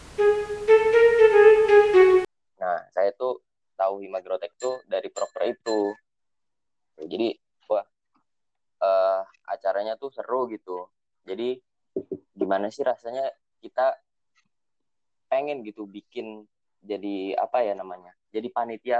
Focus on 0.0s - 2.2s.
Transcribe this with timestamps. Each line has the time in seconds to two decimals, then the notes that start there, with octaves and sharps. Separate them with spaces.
0.18 G#4
0.68 A4
0.93 A#4
1.18 A4
1.32 G#4
1.43 A4
1.68 G#4
1.93 F#4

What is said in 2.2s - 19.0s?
Nah, saya tuh tahu Himagrotek itu dari proker itu. Jadi, wah, eh, acaranya tuh seru gitu. Jadi, gimana sih rasanya kita pengen gitu bikin jadi apa ya namanya? Jadi panitia